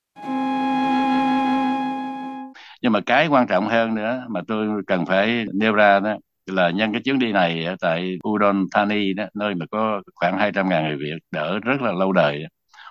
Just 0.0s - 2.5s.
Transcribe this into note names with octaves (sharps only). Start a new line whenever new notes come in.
C4 G#5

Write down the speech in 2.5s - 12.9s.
Nhưng mà cái quan trọng hơn nữa mà tôi cần phải nêu ra đó là nhân cái chuyến đi này ở tại Udon Thani đó nơi mà có khoảng 200 ngàn người Việt đỡ rất là lâu đời.